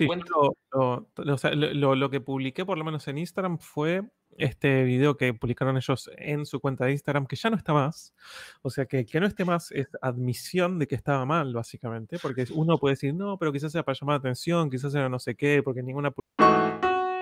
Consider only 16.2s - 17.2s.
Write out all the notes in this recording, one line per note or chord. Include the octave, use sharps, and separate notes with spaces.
G#2 E3 A3 F#4 D#5 C#6
F#4